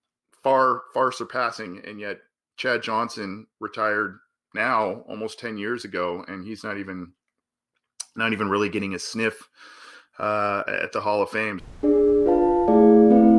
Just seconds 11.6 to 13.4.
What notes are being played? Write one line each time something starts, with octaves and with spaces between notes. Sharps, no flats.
D4 G#4 D5
F4 B4 F5 A5
A3 E4 G#4 D5 F5
A3 C4 E4 B4 F5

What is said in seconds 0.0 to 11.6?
far far surpassing. And yet, Chad Johnson retired now almost 10 years ago and he's not even not even really getting a sniff uh, at the Hall of Fame.